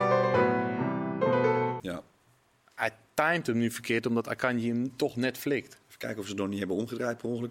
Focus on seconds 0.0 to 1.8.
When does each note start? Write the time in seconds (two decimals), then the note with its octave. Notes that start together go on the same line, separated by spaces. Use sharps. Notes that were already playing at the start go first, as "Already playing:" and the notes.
Already playing: B2 G3 B3 D5
0.11 C5
0.23 C5
0.34 A2 F#3 B3 B4
0.78 C3 E3 G3
1.21 B2 A3 C5
1.32 B4
1.44 A4
1.55 A4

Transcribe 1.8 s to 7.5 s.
Ja. Timed hem nu verkeerd, omdat Akanji hem toch net flikt. Even kijken of ze nog niet hebben omgedraaid per ongeluk.